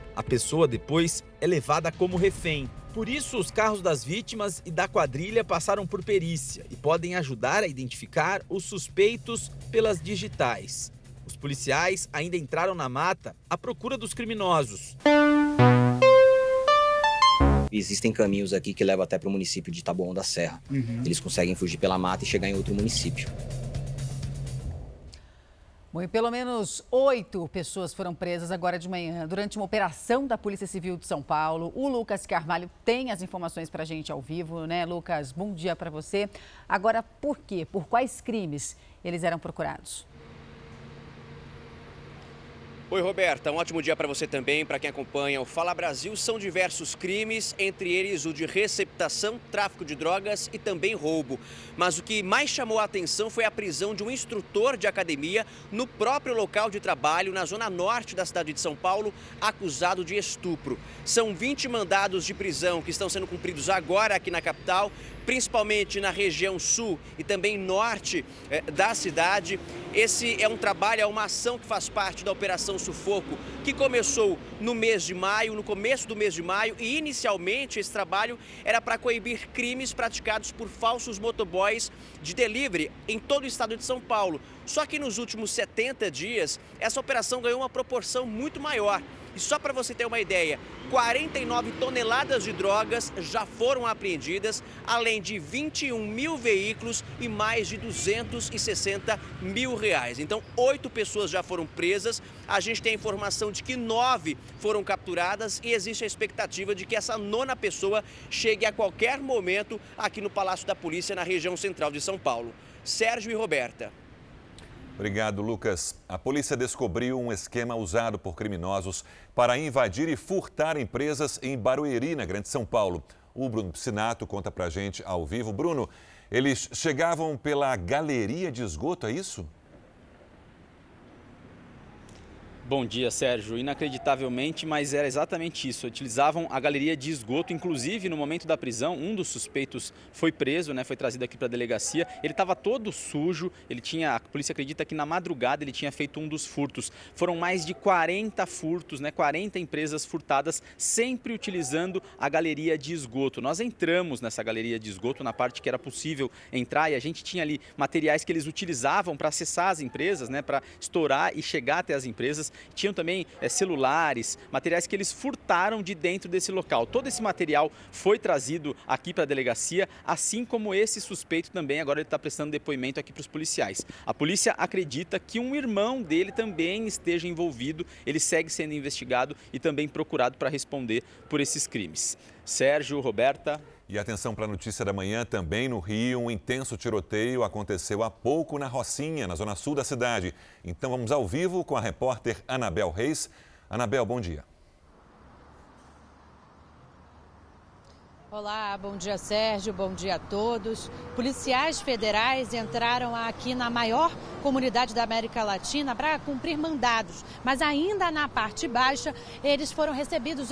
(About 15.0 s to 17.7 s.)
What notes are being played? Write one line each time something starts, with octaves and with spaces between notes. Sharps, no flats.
D4
B2
C5
D5
A5
C6
C#2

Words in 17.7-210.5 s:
Existem caminhos aqui que levam até para o município de Taboão da Serra. Eles conseguem fugir pela mata e chegar em outro município. Bom, e pelo menos oito pessoas foram presas agora de manhã durante uma operação da Polícia Civil de São Paulo. O Lucas Carvalho tem as informações para a gente ao vivo, né? Lucas, bom dia para você. Agora, por quê? Por quais crimes eles eram procurados? Oi, Roberta. Um ótimo dia para você também, para quem acompanha o Fala Brasil. São diversos crimes, entre eles o de receptação, tráfico de drogas e também roubo. Mas o que mais chamou a atenção foi a prisão de um instrutor de academia no próprio local de trabalho, na zona norte da cidade de São Paulo, acusado de estupro. São 20 mandados de prisão que estão sendo cumpridos agora aqui na capital, principalmente na região sul e também norte eh, da cidade. Esse é um trabalho, é uma ação que faz parte da Operação Sufoco, que começou no mês de maio, no começo do mês de maio, e inicialmente esse trabalho era para coibir crimes praticados por falsos motoboys de delivery em todo o estado de São Paulo. Só que nos últimos 70 dias, essa operação ganhou uma proporção muito maior. E só para você ter uma ideia, 49 toneladas de drogas já foram apreendidas, além de 21 mil veículos e mais de 260 mil reais. Então, oito pessoas já foram presas. A gente tem a informação de que nove foram capturadas e existe a expectativa de que essa nona pessoa chegue a qualquer momento aqui no Palácio da Polícia, na região central de São Paulo. Sérgio e Roberta. Obrigado, Lucas. A polícia descobriu um esquema usado por criminosos para invadir e furtar empresas em Barueri, na Grande São Paulo. O Bruno Piscinato conta pra gente ao vivo. Bruno, eles chegavam pela galeria de esgoto, é isso? Bom dia, Sérgio. Inacreditavelmente, mas era exatamente isso. Utilizavam a galeria de esgoto. Inclusive, no momento da prisão, um dos suspeitos foi preso, né? Foi trazido aqui para a delegacia. Ele estava todo sujo. Ele tinha, a polícia acredita que na madrugada ele tinha feito um dos furtos. Foram mais de 40 furtos, né? 40 empresas furtadas, sempre utilizando a galeria de esgoto. Nós entramos nessa galeria de esgoto na parte que era possível entrar e a gente tinha ali materiais que eles utilizavam para acessar as empresas, né? Para estourar e chegar até as empresas tinham também é, celulares, materiais que eles furtaram de dentro desse local. Todo esse material foi trazido aqui para a delegacia, assim como esse suspeito também, agora ele está prestando depoimento aqui para os policiais. A polícia acredita que um irmão dele também esteja envolvido, ele segue sendo investigado e também procurado para responder por esses crimes. Sérgio, Roberta. E atenção para a notícia da manhã, também no Rio, um intenso tiroteio aconteceu há pouco na Rocinha, na zona sul da cidade. Então vamos ao vivo com a repórter Anabel Reis. Anabel, bom dia. Olá, bom dia Sérgio, bom dia a todos. Policiais federais entraram aqui na maior comunidade da América Latina para cumprir mandados, mas ainda na parte baixa eles foram recebidos